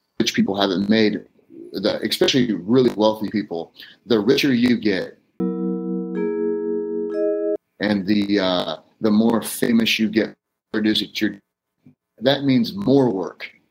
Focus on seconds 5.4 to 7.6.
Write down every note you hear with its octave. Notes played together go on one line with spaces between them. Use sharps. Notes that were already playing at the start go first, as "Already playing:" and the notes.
Already playing: F#3 B3 E4 A#4
A#3 E4 G#4
E4 G#4 D#5